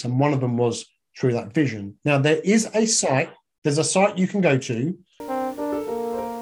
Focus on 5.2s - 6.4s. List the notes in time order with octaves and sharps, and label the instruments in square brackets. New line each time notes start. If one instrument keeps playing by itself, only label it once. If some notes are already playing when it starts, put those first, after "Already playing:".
Already playing: [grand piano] D4 A#4
[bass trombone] C4
[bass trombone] D4 [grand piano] A#4
[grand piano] A4
[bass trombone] A#3 [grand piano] A#4
[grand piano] C5
A#4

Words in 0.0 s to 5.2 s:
And one of them was through that vision. Now, there is a site, there's a site you can go to